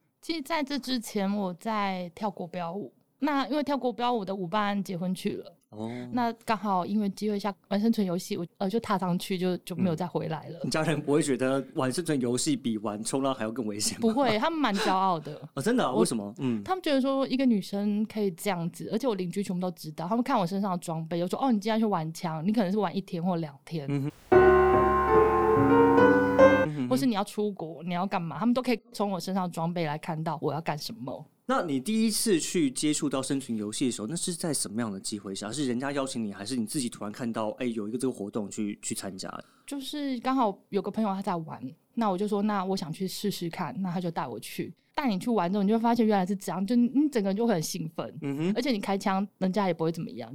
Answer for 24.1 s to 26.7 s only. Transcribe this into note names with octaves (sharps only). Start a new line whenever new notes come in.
C#2 F#4
C#2
A4
F3 G#4
A4
C#3
A#4
G2 B4
G2 C5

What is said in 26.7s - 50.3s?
或是你要出国，你要干嘛？”他们都可以从我身上的装备来看到我要干什么。那你第一次去接触到生存游戏的时候，那是在什么样的机会下？是人家邀请你，还是你自己突然看到，哎，有一个这个活动去去参加？就是刚好有个朋友他在玩，那我就说，那我想去试试看，那他就带我去。带你去玩之后，你就发现原来是这样，就你整个人就很兴奋，嗯哼，而且你开枪，人家也不会怎么样。